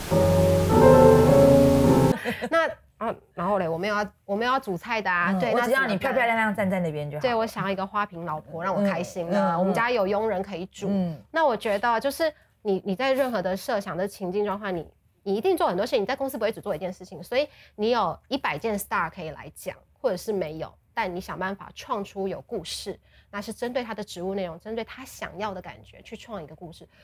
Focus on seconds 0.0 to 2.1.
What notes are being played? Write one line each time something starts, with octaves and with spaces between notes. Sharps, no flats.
F#2 E3 G#3 C#5
E2 C3 D#3 F#3 A3 A4
C5
A4
E2 C#3 G#3 C#4 C#5
C3 E3 A3 C4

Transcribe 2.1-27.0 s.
那啊，然后嘞，我没有要我没有要煮菜的啊，对，我只要你漂漂亮亮站在那边就好。对，我想要一个花瓶老婆让我开心的，我们家有佣人可以煮。那我觉得就是你你在任何的设想的情境状况，你。你一定做很多事情，你在公司不会只做一件事情，所以你有一百件 star 可以来讲，或者是没有，但你想办法创出有故事，那是针对他的职务内容，针对他想要的感觉去创一个故事。